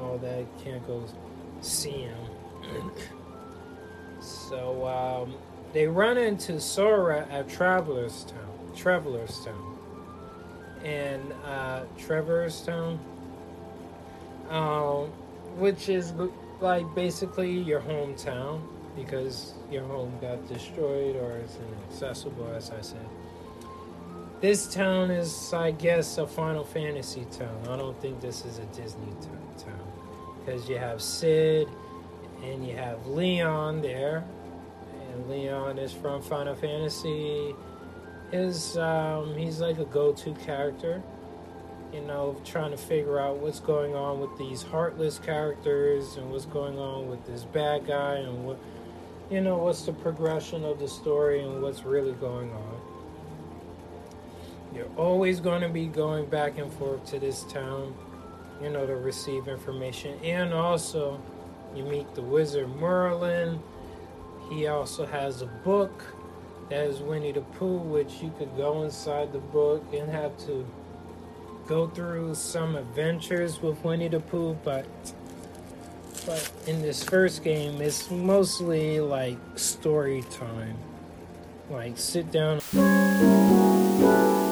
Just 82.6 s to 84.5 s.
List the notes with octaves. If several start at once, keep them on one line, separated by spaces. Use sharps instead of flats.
G3 C#4 C5 C#5
G3 A#3 C#4 E4 A#4
A#3 B3 F#4 G#4
C#4 E4 G4 A4 B4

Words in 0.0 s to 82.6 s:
all that. Can't go see him. so um, they run into Sora at Traveler's Town. Traveler's Town. And uh, Traverse Town, um, which is like basically your hometown because your home got destroyed or is inaccessible, as I said. This town is, I guess, a Final Fantasy town. I don't think this is a Disney t- town because you have Cid and you have Leon there, and Leon is from Final Fantasy. Is um, he's like a go-to character, you know, trying to figure out what's going on with these heartless characters and what's going on with this bad guy and what, you know, what's the progression of the story and what's really going on. You're always going to be going back and forth to this town, you know, to receive information. And also, you meet the wizard Merlin. He also has a book that is Winnie the Pooh, which you could go inside the book and have to go through some adventures with Winnie the Pooh, but but in this first game it's mostly like story time like sit down